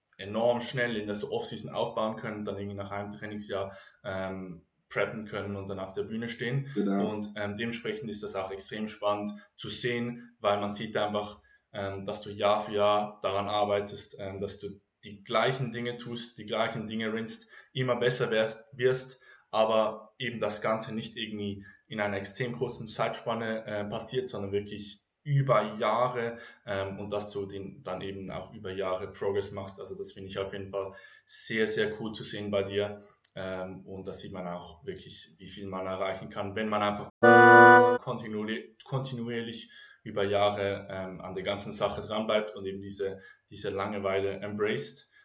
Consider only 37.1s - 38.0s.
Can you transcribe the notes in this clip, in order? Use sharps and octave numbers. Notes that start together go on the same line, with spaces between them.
A#2 B3 B4 D5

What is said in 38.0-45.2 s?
kontinuierlich, kontinuierlich über Jahre ähm, an der ganzen Sache dranbleibt und eben diese, diese Langeweile embraced.